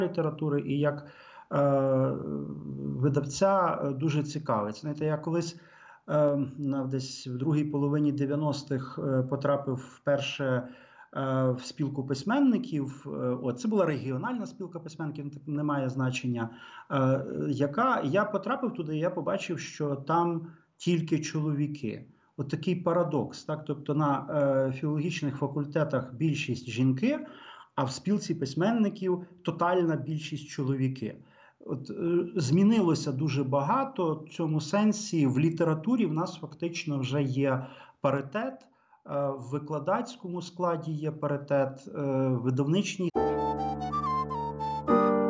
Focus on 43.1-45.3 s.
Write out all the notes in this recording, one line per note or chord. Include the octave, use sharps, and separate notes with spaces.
D2 D3 A3 D#4 A4 G5
A5
G5
F#5
D6
D6
C6
C6
A#5
A5
G3 A#3 D4 D#6